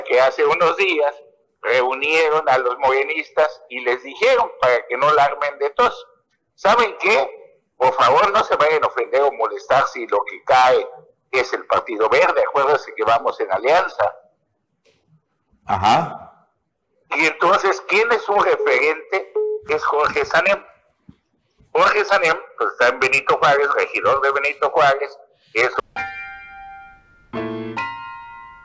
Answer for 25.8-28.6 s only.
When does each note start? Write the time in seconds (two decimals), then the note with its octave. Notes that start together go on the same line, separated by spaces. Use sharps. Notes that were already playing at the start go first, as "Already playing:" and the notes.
25.96 G5 F6 A6 A#6 C7 D7
27.33 A#2 A3 E4
27.77 A#5 C6 F6 B6 D#7